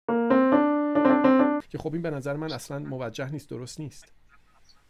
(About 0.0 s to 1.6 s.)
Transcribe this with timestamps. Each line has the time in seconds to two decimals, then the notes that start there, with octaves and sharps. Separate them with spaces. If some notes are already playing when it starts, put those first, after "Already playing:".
0.08 A#3
0.30 C4
0.52 D4
0.95 D4
1.05 C4
1.10 D4
1.24 C4
1.39 D4